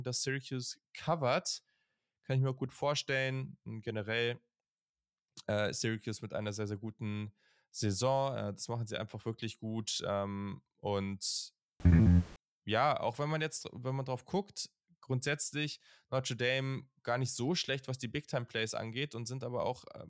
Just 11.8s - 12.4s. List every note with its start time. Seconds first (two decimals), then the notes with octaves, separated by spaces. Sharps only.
11.85 F2
11.92 E2
11.99 A2
12.06 F2